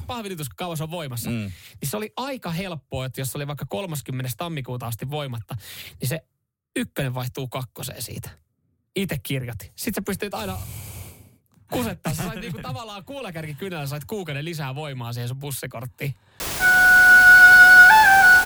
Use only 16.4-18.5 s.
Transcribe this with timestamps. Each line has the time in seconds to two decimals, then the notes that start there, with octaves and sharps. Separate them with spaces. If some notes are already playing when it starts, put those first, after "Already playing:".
16.61 F#5
17.90 A5
18.06 G5
18.22 F#5